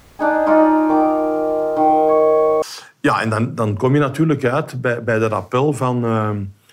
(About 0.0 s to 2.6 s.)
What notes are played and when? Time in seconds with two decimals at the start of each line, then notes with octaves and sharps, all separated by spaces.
0.19 D4 D#4 G#4
0.46 D#4 F4 D5 A#5
0.89 D#3 D6
1.77 D#3
2.08 C#5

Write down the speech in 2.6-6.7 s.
Ja, en dan, dan kom je natuurlijk uit bij, bij dat appel van... Uh,